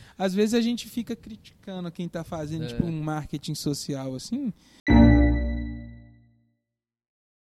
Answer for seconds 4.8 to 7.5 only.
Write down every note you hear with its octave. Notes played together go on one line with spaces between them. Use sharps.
B1 A#2 D4 B6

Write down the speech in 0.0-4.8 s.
Às vezes a gente fica criticando quem tá fazendo, É. tipo, um marketing social, assim,